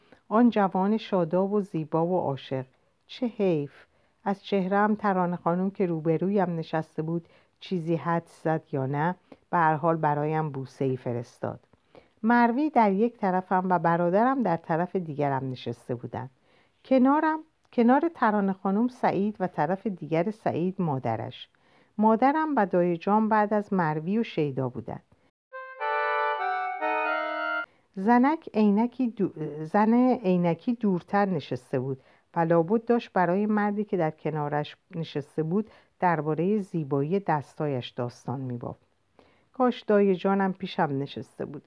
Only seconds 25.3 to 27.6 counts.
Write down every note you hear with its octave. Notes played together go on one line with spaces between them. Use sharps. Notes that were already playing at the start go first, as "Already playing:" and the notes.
C5
A4 B4 D5 G5 A5 B5
G4 F#5 E6
D#4 A4 D#5 F#5 A#5 D#6
D#4 E5 F5 F6 F#6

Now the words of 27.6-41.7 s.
زنک عینکی زن عینکی دورتر نشسته بود و لابد داشت برای مردی که در کنارش نشسته بود درباره زیبایی دستایش داستان میبافت. کاش دایی جانم پیشم نشسته بود.